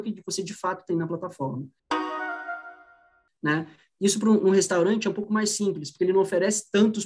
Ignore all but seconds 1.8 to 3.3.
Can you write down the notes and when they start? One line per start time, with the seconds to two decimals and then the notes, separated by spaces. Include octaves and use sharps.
1.91 D#4 F#4 B4
2.10 D#5
2.20 F#5
2.29 F5
2.48 F5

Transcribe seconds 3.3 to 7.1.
Né? Isso para um, um, restaurante é um pouco mais simples, porque ele não oferece tantos